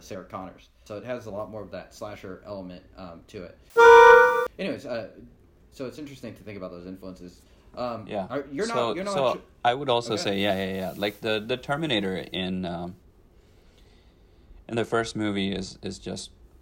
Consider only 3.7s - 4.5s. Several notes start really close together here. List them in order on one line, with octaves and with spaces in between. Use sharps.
A#4 D6 B4